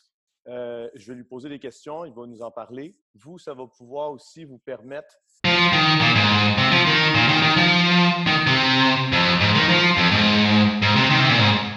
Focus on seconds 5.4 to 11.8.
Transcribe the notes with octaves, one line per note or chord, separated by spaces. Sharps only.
F3
D#3
A#2
G#2
C3
F3
D#3
A#2
D#3
D#3
F3
D#3
C3
F2
G#2
D#3
F3
F2
G#2
G#2
C3
D#3
C3
A#2
G#2